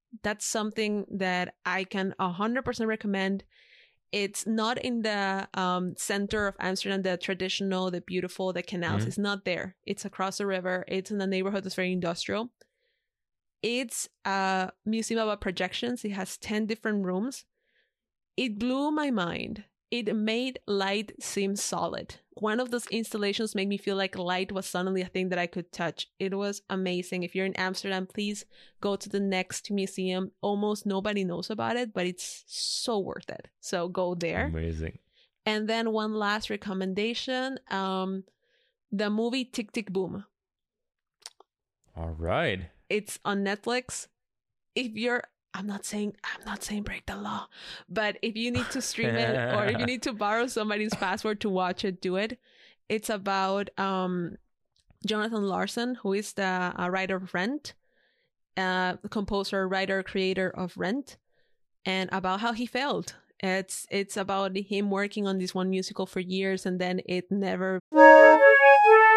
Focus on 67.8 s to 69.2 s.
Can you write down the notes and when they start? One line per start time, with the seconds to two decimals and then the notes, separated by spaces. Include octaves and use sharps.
67.94 D#4 C#5
68.18 A4
68.39 C#5
68.61 G#5
68.84 A4